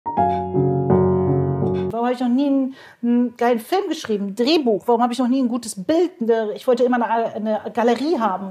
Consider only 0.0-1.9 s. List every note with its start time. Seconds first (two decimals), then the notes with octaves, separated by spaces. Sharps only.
0.06 A#5
0.17 F#2 F5 G#5
0.54 C#3 F#3
0.90 F#2
1.27 C#3 F#3
1.62 F#2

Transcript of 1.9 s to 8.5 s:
Warum habe ich noch nie einen, einen geilen Film geschrieben, ein Drehbuch? Warum habe ich noch nie ein gutes Bild? Ich wollte immer eine, eine Galerie haben.